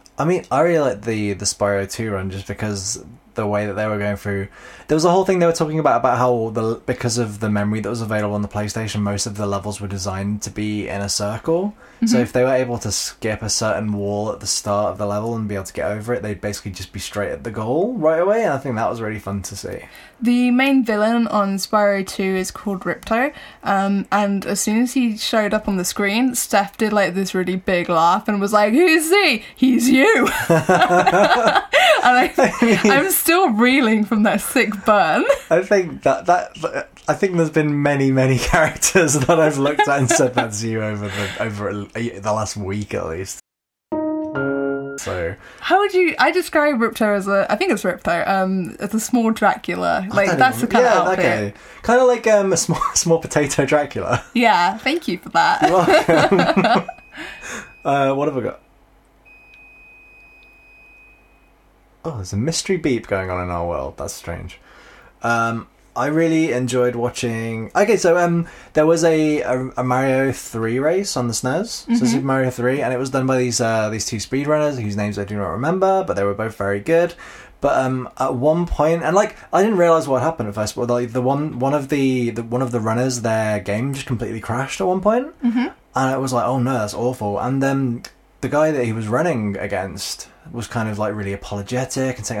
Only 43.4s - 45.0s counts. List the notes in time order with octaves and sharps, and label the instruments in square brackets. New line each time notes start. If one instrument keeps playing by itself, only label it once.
[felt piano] D#4
[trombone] C#3 [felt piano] F6